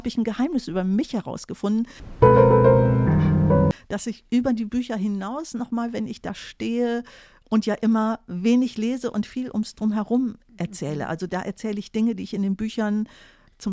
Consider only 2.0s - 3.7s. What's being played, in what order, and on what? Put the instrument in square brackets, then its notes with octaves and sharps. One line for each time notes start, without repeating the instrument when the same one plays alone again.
[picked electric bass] B2 G#3 C4 [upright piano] A4 B4
[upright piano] A#4 C5
A4 B4
A#4 C5
[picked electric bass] F#2 D#3 G3
[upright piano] B4 C#5